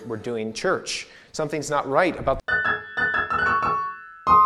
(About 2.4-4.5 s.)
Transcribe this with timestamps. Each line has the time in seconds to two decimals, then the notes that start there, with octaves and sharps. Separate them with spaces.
2.48 F#6 A6
2.65 E6 G#6
2.97 F#6 A6
3.14 E6 G#6
3.30 E6
3.38 F#6
3.46 C#6 E6
3.63 C#6 E6
4.27 C6 D#6